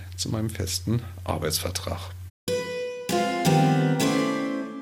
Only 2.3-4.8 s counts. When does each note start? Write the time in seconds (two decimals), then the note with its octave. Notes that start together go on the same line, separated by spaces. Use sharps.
2.48 B4
3.09 G#3 C4 F4
3.45 D#3 G3 B3 C4
4.00 A3 C#4 E4 C5 D5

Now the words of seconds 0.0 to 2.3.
zu meinem festen Arbeitsvertrag.